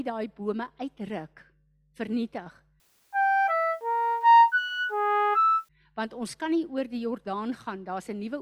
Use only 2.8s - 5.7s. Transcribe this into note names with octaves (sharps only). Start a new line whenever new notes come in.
G5
E5
A#4
A#5
F#6
G#4
E6